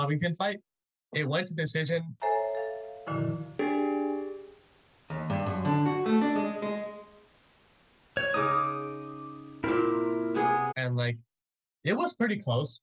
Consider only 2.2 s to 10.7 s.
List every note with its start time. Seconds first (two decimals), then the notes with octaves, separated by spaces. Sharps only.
2.22 A4 C5 C#5 E5 G#5 A#5
2.55 A4 F5
3.07 F#2 A#2 D3 D#3 F3 E4
3.59 D4 G4 G#4
5.10 D#2
5.30 G2
5.46 F#2
5.65 D3
5.86 F#4
6.06 A3
6.21 D4
6.36 G#3
6.62 G#3
8.17 C#5
8.34 C#3 D#4 D6 D#6
9.64 A#2 C4 E4 A#4
10.35 C3 B3 G#4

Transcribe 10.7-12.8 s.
and like it was pretty close,